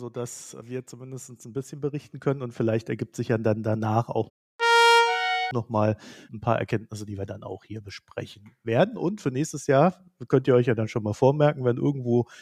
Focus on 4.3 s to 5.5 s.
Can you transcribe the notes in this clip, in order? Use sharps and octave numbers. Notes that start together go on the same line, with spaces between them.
A#4
F#5